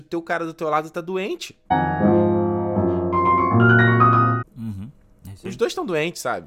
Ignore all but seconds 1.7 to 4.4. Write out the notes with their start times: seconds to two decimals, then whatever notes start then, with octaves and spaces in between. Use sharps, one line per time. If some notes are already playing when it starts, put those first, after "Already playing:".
Already playing: F2 D#3 F#3 F#5 G#5 A#5
2.00 G#2 F3
2.75 F#2 F3
3.13 C6
3.25 C6
3.38 C#6
3.51 A#2 F#3
3.60 F6
3.69 F#6
3.79 A#6
3.88 C#6
4.00 D#6
4.13 D#6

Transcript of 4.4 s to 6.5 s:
Uhum. É Os dois estão doentes, sabe?